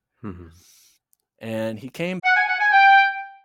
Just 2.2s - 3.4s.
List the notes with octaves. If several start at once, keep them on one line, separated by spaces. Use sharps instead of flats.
F#5
G#5
F#5
G#5
G5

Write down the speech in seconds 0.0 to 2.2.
Mm-hmm. And he came